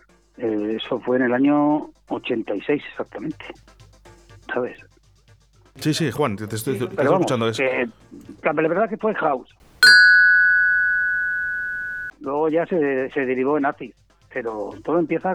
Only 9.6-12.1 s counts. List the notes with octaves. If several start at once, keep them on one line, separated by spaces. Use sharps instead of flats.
F#6 G#6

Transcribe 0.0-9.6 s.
Eh, eso fue en el año 86 exactamente, ¿sabes? Sí, sí, Juan, te, estoy, escuchando eso. la verdad que fue house,